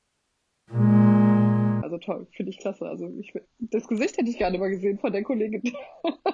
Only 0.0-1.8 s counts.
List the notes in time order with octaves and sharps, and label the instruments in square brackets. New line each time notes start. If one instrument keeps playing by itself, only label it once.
[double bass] A#2 G#3